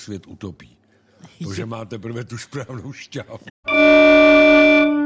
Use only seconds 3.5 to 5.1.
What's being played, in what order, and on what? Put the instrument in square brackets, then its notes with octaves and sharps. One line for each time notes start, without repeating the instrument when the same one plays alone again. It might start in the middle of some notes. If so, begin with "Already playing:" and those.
[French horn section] G3 F#4 D#5 [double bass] D4 [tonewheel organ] D6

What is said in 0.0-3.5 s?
svět utopí. To, že máte prvé tu správnou šťávu.